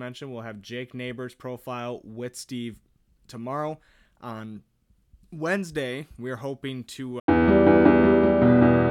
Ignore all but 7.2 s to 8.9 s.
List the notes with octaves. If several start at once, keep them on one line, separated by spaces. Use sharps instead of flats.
E2
G3
E2
E2
G3
G3
B2
E2